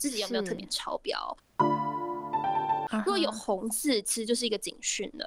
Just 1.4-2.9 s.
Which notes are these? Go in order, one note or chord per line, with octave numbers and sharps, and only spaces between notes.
D3 A3 D4 F4 B5
A5
G5
A5
A5